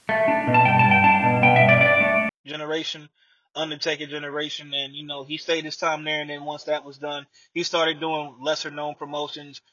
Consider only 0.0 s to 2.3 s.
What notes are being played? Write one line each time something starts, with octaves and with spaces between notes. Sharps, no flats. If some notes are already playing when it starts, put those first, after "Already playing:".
A3
D4
B2
A5
G2 G5
A5
G2
G5
D4 A5
B2
B3 G5
E5
G2
D5
D4 D5
A3